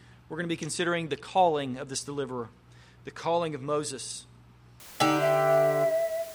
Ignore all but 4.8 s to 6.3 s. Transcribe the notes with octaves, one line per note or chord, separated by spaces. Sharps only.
D3 D#4 G4
E5